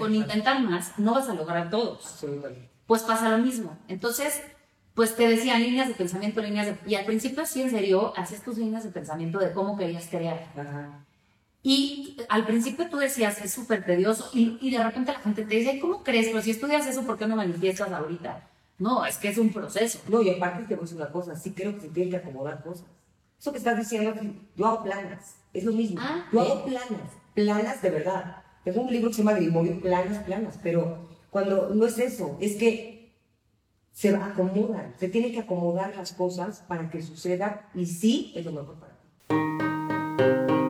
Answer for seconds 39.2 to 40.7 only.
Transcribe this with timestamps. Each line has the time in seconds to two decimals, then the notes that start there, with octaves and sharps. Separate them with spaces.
39.30 D#3
39.60 D#4
39.90 D#4
40.19 C3
40.48 D#3